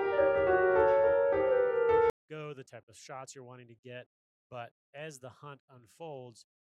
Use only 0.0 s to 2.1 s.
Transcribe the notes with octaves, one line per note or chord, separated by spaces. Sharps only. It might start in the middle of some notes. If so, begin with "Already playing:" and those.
Already playing: G4 A#4
D5
G4 C#5
G4
F#4
A4
A#4
G4 C5
B4
A#4
A4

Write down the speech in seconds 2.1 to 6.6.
go the type of shots you're wanting to get but as the hunt unfolds